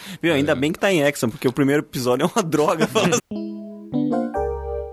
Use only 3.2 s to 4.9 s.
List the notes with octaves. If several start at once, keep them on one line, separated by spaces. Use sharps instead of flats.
G#3 E4
D3 B3 D4
A#3 D4 F4 C5 F5 F#5
C#2 G#4 A#4 D5 G5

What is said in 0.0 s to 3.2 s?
Viu, ainda bem que tá em Exxon, porque o primeiro episódio é uma droga, fala